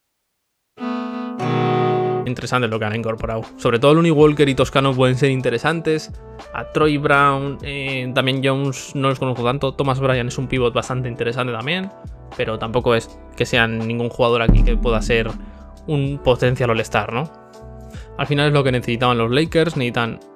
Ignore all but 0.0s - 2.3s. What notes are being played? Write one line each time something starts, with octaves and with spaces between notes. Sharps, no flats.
A3 B3
B2 D#3 F#3 G#3 F#4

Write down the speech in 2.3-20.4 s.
interesante lo que han incorporado. Sobre todo Looney Walker y Toscano pueden ser interesantes. A Troy Brown, eh, también Jones no los conozco tanto. Thomas Bryan es un pivot bastante interesante también. Pero tampoco es que sean ningún jugador aquí que pueda ser un potencial all-star, ¿no? Al final es lo que necesitaban los Lakers. Necesitan